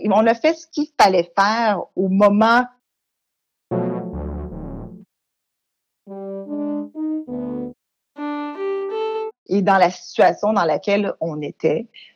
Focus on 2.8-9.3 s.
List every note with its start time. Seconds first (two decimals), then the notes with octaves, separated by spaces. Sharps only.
3.71 B2 F3 F#3 A3
4.13 D2
4.51 D#1
6.07 G3
6.46 G#3 D4
6.95 D#4
7.28 D2 B3
8.18 D4
8.57 G4
8.91 A4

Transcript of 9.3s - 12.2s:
et dans la situation dans laquelle on était.